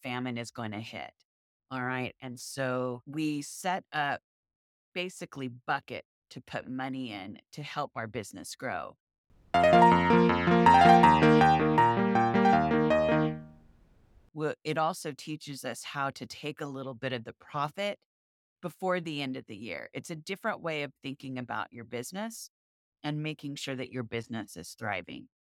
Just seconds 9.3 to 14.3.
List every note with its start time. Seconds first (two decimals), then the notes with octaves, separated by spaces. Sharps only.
9.54 F2 F5
9.63 D#5
9.73 F3 A#3 F5
9.82 A#5
9.91 F2
10.10 F3 A#3
10.29 F2
10.47 F3 A#3
10.66 F2 A#5
10.74 G5
10.81 F5
10.85 F3 A#3 G5
11.03 D#2 A#5
11.22 D#3 A#3
11.41 D#2 G5
11.59 D#3 A#3
11.78 A#2 A#5
11.97 G3 A#3
12.15 A#2 G5
12.34 G3 A#3
12.45 G5
12.53 D#2 F5
12.71 D#3 A#3
12.90 D#2 D#5
13.09 D#3 A#3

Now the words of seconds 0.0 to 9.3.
famine is going to hit. All right? And so we set up basically bucket to put money in to help our business grow.